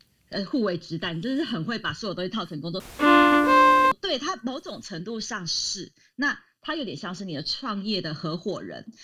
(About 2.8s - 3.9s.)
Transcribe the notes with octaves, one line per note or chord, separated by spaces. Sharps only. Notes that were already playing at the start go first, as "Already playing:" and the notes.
D4 F4
C5